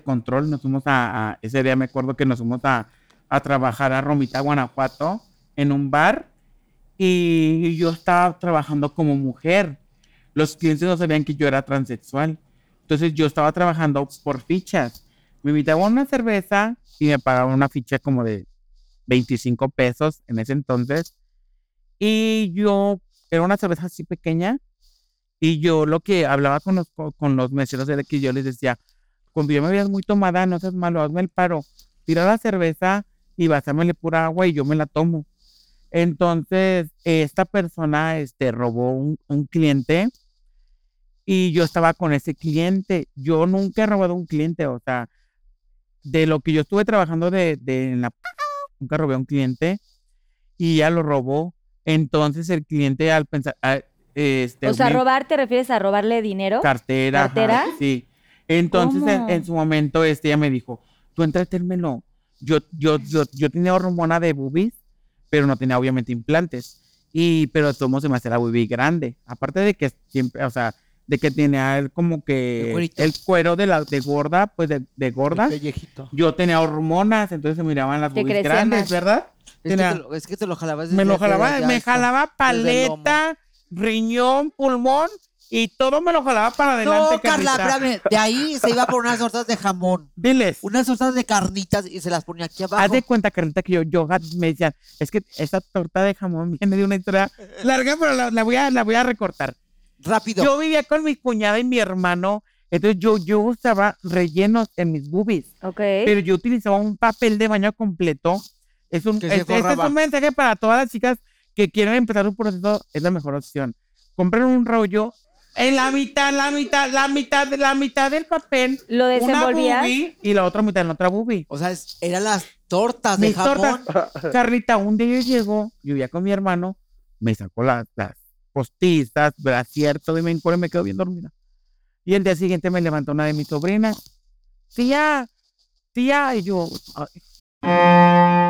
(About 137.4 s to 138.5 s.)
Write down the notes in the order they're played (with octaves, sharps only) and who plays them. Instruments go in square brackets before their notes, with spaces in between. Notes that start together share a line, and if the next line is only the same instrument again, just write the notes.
[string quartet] F3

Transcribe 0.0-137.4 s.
control. Nos fuimos a, a- ese día me acuerdo que nos fuimos a, a trabajar a Romita, Guanajuato, en un bar. Y yo estaba trabajando como mujer. Los clientes no sabían que yo era transexual. Entonces yo estaba trabajando por fichas. Me invitaban a una cerveza y me pagaban una ficha como de 25 pesos en ese entonces. Y yo, era una cerveza así pequeña. Y yo lo que hablaba con los, co- con los meseros era que yo les decía, cuando yo me veas muy tomada, no seas malo, hazme el paro. Tira la cerveza y vasámele pura agua y yo me la tomo. Entonces, esta persona este, robó un, un cliente y yo estaba con ese cliente. Yo nunca he robado un cliente, o sea, de lo que yo estuve trabajando de, de en la... Nunca robé a un cliente y ya lo robó. Entonces el cliente al pensar... este, O sea, robar, ¿te refieres a robarle dinero? Cartera. ajá, ¿Cartera? sí. Entonces, en, su momento, este, ella me dijo, tú entretérmelo. Yo, yo, yo, yo tenía hormona de boobies, pero no tenía obviamente implantes. Y, pero tomo se me hacía la boobie grande. Aparte de que siempre, o sea, de que tenía como que el cuero de la de gorda, pues de, de gorda. Yo tenía hormonas, entonces se miraban las boobies grandes, más. ¿verdad? Es que, Tenía- te lo, es que te lo jalabas me lo jalaba, me jalaba desde el lomo. paleta, riñón, pulmón y todo me lo jalaba para adelante. No, Carla, espérame. De ahí se iba por unas tortas de jamón. Diles. Unas tortas de carnitas y se las ponía aquí abajo. Haz de cuenta, Carlita, que yo, yo me decían, es que esta torta de jamón viene de una historia larga, pero la, la voy, a, la voy a recortar. Rápido. Yo vivía con mi cuñada y mi hermano, entonces yo, yo usaba rellenos en mis boobies, Ok. pero yo utilizaba un papel de baño completo. Es un, es- este es forraba. un mensaje para todas las chicas que quieren empezar un proceso, es la mejor opción. Compren un rollo, en la mitad, la mitad, la mitad, la mitad del papel, ¿Lo una desenvolvías? boobie y la otra mitad en la otra boobie. O sea, es- eran las tortas de Mis jamón. tortas. Carlita, un día yo llegó, yo vivía con mi hermano, me sacó las, las postizas, brasier, todo y me encuentro y me quedo bien dormida. Y el día siguiente me levantó una de mis sobrinas. Tía, tía, y yo, "Ay,